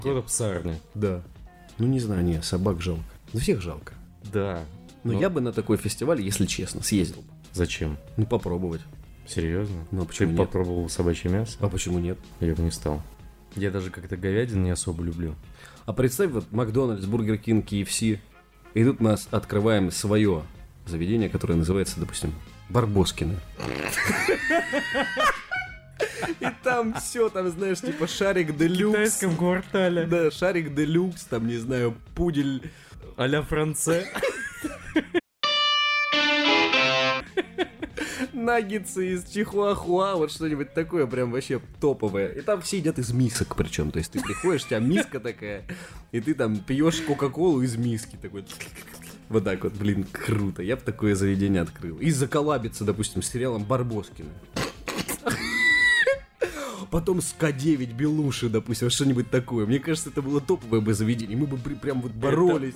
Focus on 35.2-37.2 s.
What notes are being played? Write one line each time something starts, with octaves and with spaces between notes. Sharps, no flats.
D5
D4
E4 G#4
C4 E5